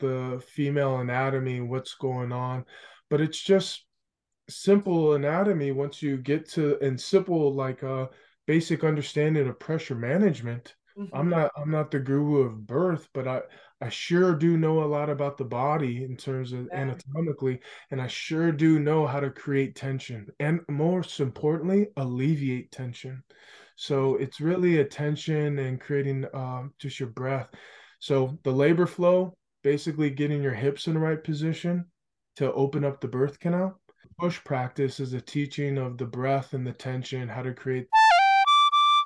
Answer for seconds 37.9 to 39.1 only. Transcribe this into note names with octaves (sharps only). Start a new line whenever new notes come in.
A5
F5
G5
D6
D6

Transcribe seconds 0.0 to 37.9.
the female anatomy what's going on? But it's just simple anatomy once you get to and simple like a uh, basic understanding of pressure management Mm-hmm. I'm not I'm not the guru of birth, but I I sure do know a lot about the body in terms of yeah. anatomically, and I sure do know how to create tension and most importantly, alleviate tension. So it's really attention and creating um, just your breath. So the labor flow, basically getting your hips in the right position to open up the birth canal. Push practice is a teaching of the breath and the tension, how to create